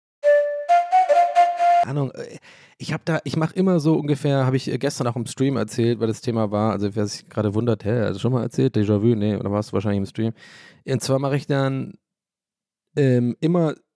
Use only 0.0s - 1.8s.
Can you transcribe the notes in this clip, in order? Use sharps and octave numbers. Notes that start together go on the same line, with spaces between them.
D5
F5
F#5
D5
F5
F5
F5